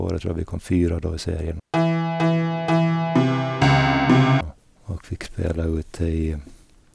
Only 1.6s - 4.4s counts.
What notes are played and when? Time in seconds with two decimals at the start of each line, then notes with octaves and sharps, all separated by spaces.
1.74 E3
2.20 E3
2.68 E3
3.16 C3
3.62 C#2
4.09 C3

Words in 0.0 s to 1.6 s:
året tror jag vi kom fyra då i serien